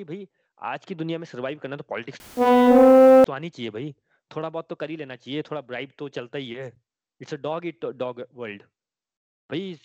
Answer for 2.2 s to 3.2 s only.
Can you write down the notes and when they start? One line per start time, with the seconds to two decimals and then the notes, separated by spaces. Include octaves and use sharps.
2.38 B3
2.71 C4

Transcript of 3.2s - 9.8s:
तो आनी चाहिए भाई। थोड़ा बहुत तो कर ही लेना चाहिए, थोड़ा ब्राइब तो चलता ही है। It's a dog it dog world भाई